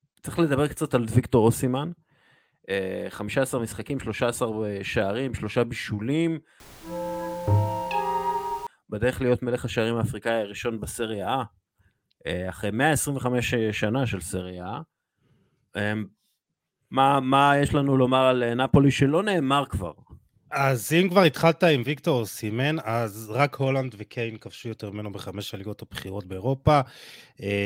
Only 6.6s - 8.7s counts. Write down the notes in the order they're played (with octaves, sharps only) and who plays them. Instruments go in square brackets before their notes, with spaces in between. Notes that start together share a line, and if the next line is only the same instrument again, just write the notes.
[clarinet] F3 [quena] E4
[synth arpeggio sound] G#2 [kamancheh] E4 [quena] A#5
[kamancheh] G4 G#4 [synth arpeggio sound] G#5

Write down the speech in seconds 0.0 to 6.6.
צריך לדבר קצת על ויקטור אוסימן. 15 אה, משחקים, 13 אה, שערים, שלושה בישולים,